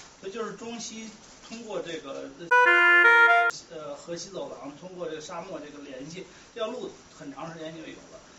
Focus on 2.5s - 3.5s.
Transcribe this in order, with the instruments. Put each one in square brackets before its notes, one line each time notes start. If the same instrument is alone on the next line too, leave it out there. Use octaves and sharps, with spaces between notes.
[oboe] B4
F4
A#4
F5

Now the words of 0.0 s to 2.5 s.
这就是中西通过这个